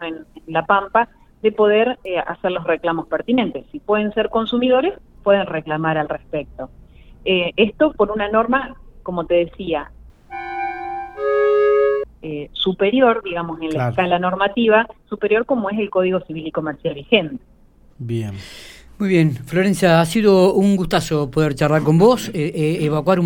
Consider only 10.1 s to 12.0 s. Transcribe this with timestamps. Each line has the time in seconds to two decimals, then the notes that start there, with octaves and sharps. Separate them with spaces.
10.31 E4 F4 F#5 G5
11.16 G#4 C#5